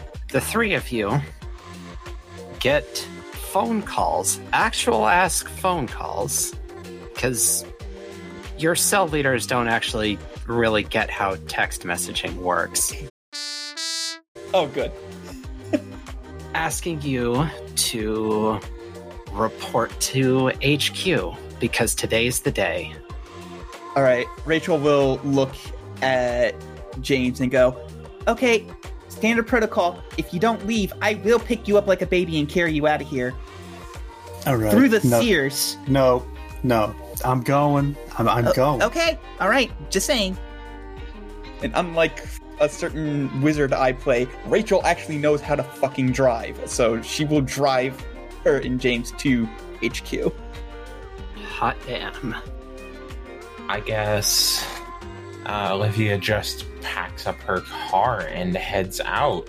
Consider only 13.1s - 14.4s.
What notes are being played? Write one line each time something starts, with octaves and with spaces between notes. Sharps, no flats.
D4
E4